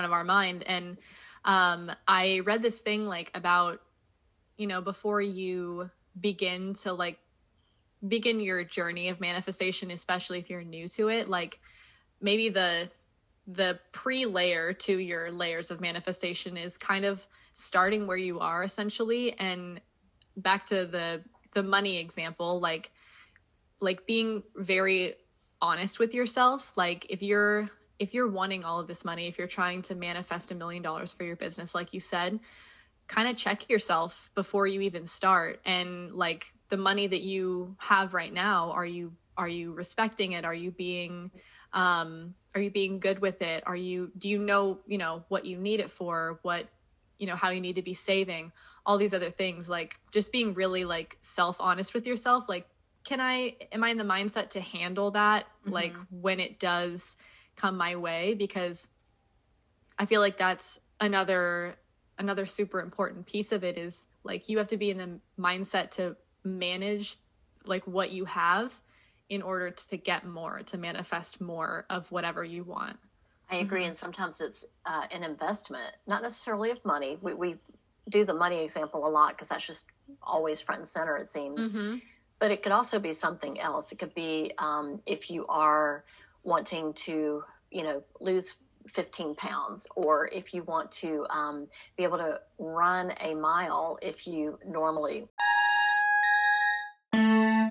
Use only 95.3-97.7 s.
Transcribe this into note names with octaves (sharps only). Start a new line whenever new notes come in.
G#5 A#5
A#6
A3 A5